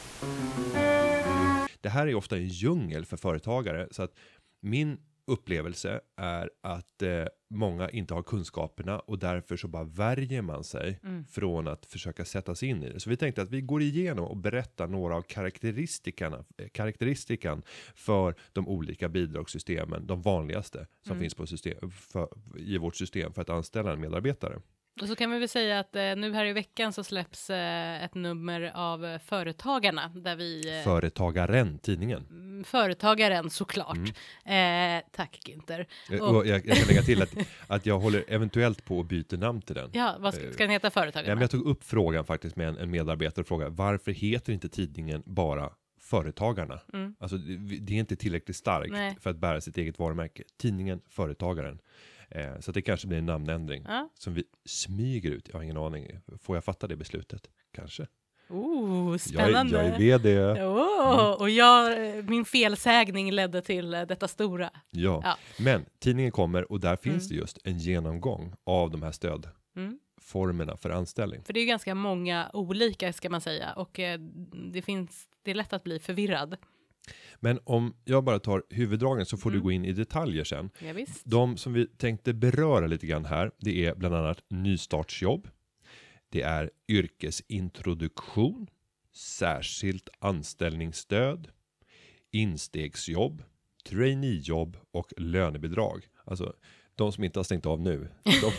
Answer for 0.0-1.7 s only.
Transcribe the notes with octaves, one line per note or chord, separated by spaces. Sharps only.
C#3
C3
B2
G2 D4
F2
F#2 C#4
F#2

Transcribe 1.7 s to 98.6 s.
Det här är ofta en djungel för företagare så att min upplevelse är att eh, många inte har kunskaperna och därför så bara värjer man sig från att försöka sätta sig in i det. Så vi tänkte att vi går igenom och berättar några av karaktäristikerna, eh, karaktäristikan för de olika bidragssystemen, de vanligaste som finns på system, för, i vårt system för att anställa en medarbetare. Och så kan vi väl säga att eh, nu här i veckan så släpps eh, ett nummer av eh, Företagarna där vi eh, Företagaren, tidningen. mm, Företagaren såklart. Eh, tack Günther. Eh, Och- Och jag, jag kan lägga till att, att jag håller eventuellt på att byta namn till den. Ja, vad ska, ska den heta Företagarna? Ja, men jag tog upp frågan faktiskt med en, en medarbetare och frågade varför heter inte tidningen bara Företagarna? Alltså det, det är inte tillräckligt starkt Mm. Nej. för att bära sitt eget varumärke. Tidningen Företagaren. Eh, så det kanske blir en namnändring Ja. som vi smyger ut. Jag har ingen aning. Får jag fatta det beslutet? Kanske. Oh, Jag, spännande. jag är vd. Åh, och jag, eh, min felsägning ledde till eh, detta stora. Ja. Ja. Men tidningen kommer och där finns det just en genomgång av de här stödformerna Mm. för anställning. För det är ganska många olika ska man säga och eh, det finns, det är lätt att bli förvirrad. Men om jag bara tar huvuddragen så får Mm. du gå in i detaljer sen. Ja, visst. De som vi tänkte beröra lite grann här, det är bland annat nystartsjobb. Det är yrkesintroduktion, särskilt anställningsstöd, instegsjobb, traineejobb och lönebidrag. Alltså de som inte har stängt av nu. De...